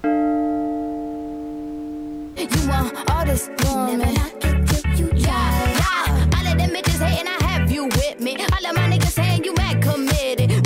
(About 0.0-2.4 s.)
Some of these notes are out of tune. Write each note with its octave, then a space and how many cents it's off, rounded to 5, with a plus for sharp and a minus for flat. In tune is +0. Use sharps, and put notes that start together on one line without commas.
D4 +35 A4 +30 F5 -20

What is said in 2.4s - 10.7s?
you want all this woman. Never knock it till you try. Yeah, all of them bitches hating, I have you with me. All of my niggas saying you mad committed.